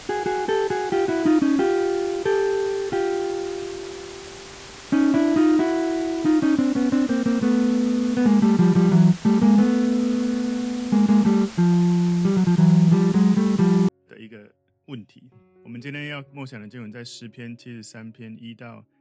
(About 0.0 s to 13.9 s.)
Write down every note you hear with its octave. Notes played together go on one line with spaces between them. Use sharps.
F#4 G#4
F#4 G#4
G4 A4
F#4 G#4
F4 G4
E4 F#4
D#4 F4
C#4 D#4
F4 G4
G4 A4
F4 G4
C#4 D#4
D4 E4
D#4 F4
E4 F#4
D#4 F4
C#4 D#4
C4 D4
B3 C#4
C4 D4
A#3 C4
A#3 C4
A3 B3
B3
G#3 A#3
G3 A3
F3 G3
F3 G3
E3 F#3
G3 A3
G#3 A#3
A3 B3
G#3 A#3
G#3 A#3
G3 A3
F3
G3
F#3
F3
E3 F#3
F3 G3
F#3 G#3
G3 A3
F3 G3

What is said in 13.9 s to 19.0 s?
的一个问题。我们今天要默想的经文在诗篇七十三篇一到